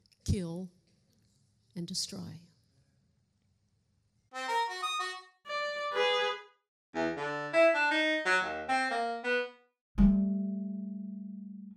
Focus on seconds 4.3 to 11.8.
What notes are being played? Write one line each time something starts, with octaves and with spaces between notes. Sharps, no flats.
C4
A#4
F#4
D#6
F#4
D5
G#4 B4
E2
D3
E4
D4
D#4
F#3
D#2
C4
A#3
B3
G3 A3